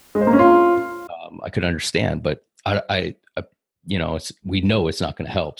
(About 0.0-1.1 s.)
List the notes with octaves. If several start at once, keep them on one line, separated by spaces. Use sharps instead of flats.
G#3
C5
A#3
C#4
F4